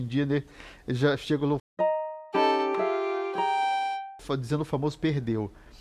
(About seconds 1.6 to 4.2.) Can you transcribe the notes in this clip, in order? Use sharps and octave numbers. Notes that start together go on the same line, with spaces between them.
D#5 A#5
C#4 D#4 G4 A4 B5
F4 G#4 E5 F5
G#4 G5 A#5